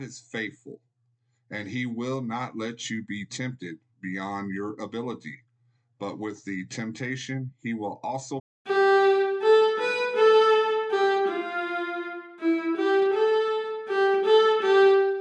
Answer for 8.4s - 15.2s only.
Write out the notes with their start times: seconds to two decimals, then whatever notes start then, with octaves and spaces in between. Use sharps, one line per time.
8.67 G4
9.42 A4
9.79 B4
10.16 A4
10.91 G4
11.28 F4
12.40 E4
12.76 G4
13.14 A4
13.88 G4
14.25 A4
14.62 G4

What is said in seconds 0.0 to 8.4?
is faithful, and he will not let you be tempted beyond your ability. But with the temptation, he will also